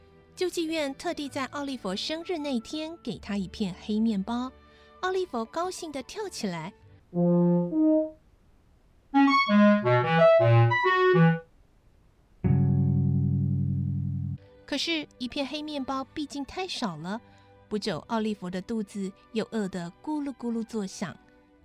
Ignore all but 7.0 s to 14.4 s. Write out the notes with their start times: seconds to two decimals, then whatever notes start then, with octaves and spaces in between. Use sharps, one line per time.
7.15 F3
7.72 D#4
9.14 C#4
9.28 C#6
9.48 G#3
9.83 B2
10.03 E3
10.19 E5
10.40 A#2
10.70 B5
10.84 F#4
11.14 E3
12.44 G2 C#3 F#3